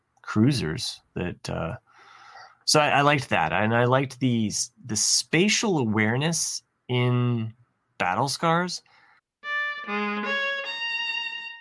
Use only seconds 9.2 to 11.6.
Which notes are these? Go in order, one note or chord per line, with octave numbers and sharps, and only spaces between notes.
D5
G#3
C#5
A#5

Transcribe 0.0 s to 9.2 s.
cruisers that uh so I, I liked that and i liked these the spatial awareness in battle scars